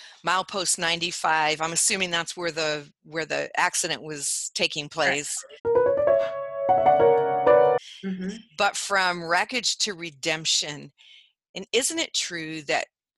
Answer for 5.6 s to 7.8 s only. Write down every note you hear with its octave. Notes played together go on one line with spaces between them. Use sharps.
A#4
B4
C#5
D5
C#5 E5
F#5
E5
D5 F#5
A#4 C#5
B4 D5